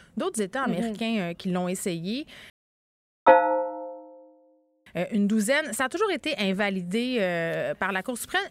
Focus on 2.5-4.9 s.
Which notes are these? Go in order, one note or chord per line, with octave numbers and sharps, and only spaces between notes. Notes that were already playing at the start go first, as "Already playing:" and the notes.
D#4 C5 F5 A5 A#5 E6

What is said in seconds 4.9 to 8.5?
une douzaine, ça a toujours été invalidé par la Cour suprême.